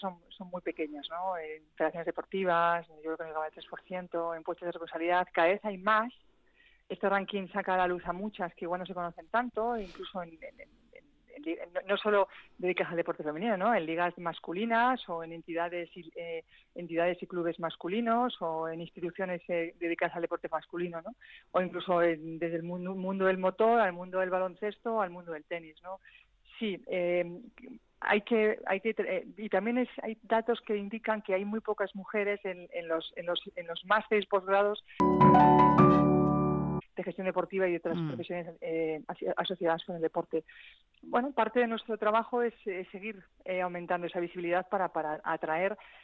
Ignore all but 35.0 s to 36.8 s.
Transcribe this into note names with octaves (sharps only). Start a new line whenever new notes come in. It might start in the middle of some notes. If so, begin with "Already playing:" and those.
Already playing: D2 D3 F#3 B5
D2 D3 F#3 B5
F#5
A5
B5
D2 D3 F#3 D6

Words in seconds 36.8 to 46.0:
de gestión deportiva y de otras mm. profesiones asociadas con el deporte bueno, parte de nuestro trabajo es, seguir eh, aumentando esa visibilidad para, para atraer.